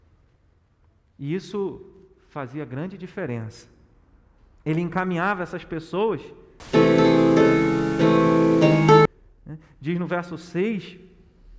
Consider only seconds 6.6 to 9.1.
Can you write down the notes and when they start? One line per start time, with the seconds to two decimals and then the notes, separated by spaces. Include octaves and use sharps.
6.73 C3 E3 A3 A4
6.98 A4
7.05 G#4
7.36 C#3 G#3 A4
7.99 C3 E3 A3
8.61 D#3 G#3 C#5
8.88 A4